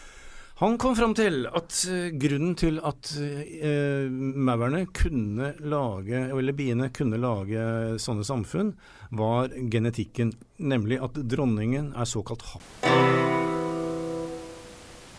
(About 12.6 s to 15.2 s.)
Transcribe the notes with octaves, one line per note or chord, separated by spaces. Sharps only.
C3 E3 B3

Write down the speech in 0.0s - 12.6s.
Han kom fram til at eh, grunnen til at eh, maurene kunne lage, eller biene kunne lage sånne samfunn, var genetikken. Nemlig at dronningen er såkalt